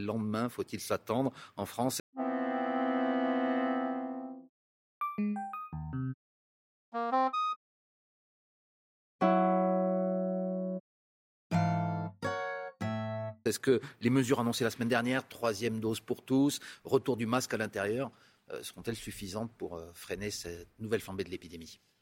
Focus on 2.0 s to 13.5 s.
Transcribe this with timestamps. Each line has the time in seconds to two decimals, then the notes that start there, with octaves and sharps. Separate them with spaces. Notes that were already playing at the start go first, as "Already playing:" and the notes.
2.16 E3 F3 B3 C4
5.01 D6
5.18 G#3
5.36 G5
5.53 D#6
5.73 D#2
5.93 C3
6.93 A#3
7.12 C4
7.33 D#6
9.21 F#3 E4
11.51 G#2 E3 A4 F5
12.22 A#4 C#5 F#5
12.81 A2 E5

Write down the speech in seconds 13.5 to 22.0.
Est-ce que les mesures annoncées la semaine dernière, troisième dose pour tous, retour du masque à l'intérieur, euh, seront-elles suffisantes pour euh, freiner cette nouvelle flambée de l'épidémie?